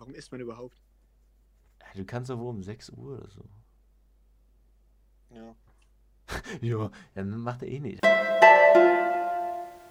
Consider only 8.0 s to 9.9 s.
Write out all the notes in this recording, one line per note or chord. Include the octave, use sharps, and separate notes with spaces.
C5 E5
C5 D5 E5 A5
F4